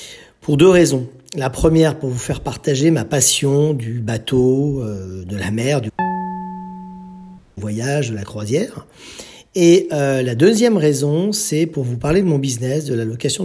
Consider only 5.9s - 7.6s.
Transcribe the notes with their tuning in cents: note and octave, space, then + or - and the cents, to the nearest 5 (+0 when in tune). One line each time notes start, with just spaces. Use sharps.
F#3 +0 A5 -20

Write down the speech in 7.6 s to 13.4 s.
voyage, de la croisière. Et euh, la deuxième raison, c'est pour vous parler de mon business, de la location